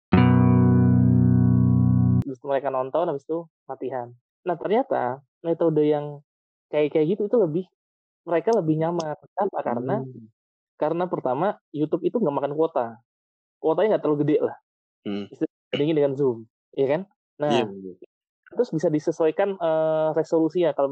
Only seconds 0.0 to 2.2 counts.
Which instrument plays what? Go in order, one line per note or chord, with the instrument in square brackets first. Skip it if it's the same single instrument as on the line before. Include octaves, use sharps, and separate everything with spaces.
[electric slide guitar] F#2 B2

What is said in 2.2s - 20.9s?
habis itu mereka nonton. Habis itu latihan. Nah ternyata metode yang kayak kayak gitu itu lebih mereka lebih nyaman. Kenapa? Karena karena pertama YouTube itu nggak makan kuota. Kuotanya nggak terlalu gede lah. Hmm. Dengan Zoom, ya kan? Nah, Iya, bener. Terus bisa disesuaikan eh, resolusinya kalau